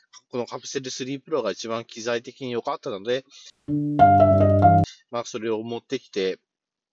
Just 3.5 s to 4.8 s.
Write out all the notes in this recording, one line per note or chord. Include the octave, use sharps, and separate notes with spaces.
D3
G2 F5
E5
G2
D#5
E3 F5